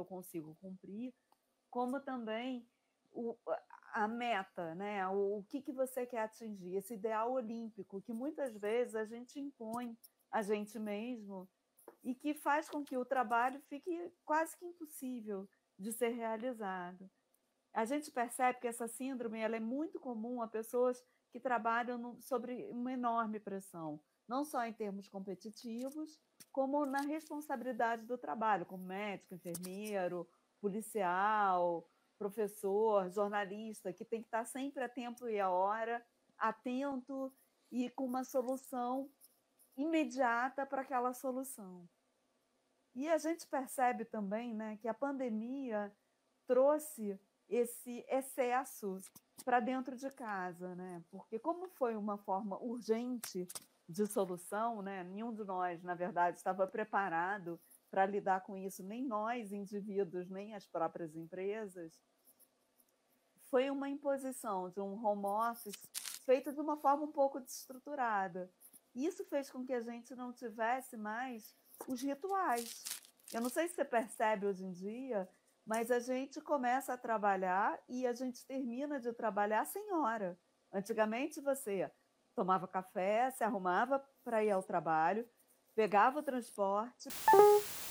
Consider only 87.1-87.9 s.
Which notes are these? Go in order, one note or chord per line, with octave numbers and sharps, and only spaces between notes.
A5
G4
G#4